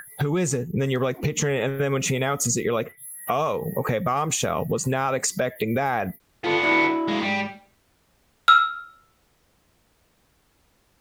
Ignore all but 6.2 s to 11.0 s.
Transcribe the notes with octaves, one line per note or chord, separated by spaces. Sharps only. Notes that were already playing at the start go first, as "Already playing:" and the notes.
D3 B3 F4 A4
D4 E4 F#4
G#3 A#3
G#2 G3
E6 F6